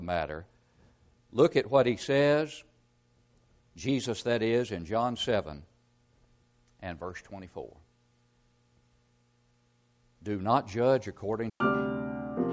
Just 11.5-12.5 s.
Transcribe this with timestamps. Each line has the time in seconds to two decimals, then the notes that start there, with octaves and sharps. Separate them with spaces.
11.60 D2 C3 G3 D4 D6 F6
12.37 C3 F3 A#3